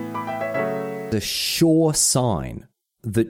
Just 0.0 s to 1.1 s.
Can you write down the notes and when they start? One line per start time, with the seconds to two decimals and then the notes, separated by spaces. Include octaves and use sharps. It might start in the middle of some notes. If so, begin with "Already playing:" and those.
Already playing: A2 E3 B3
0.14 B5 D6
0.27 E5 G5
0.41 C#5 E5
0.54 C#3 F#3 A3 C#5 E5